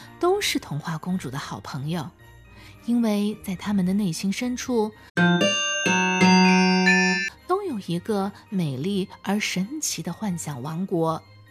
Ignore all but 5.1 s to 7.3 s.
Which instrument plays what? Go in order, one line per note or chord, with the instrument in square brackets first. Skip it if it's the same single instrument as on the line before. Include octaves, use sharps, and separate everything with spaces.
[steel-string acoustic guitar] F3 [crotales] G6
[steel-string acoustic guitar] D5 [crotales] F7
[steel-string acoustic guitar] F#3 [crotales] E7
[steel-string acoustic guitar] F#3 [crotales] C7 E7
[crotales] D7 D#7
A6 D7 D#7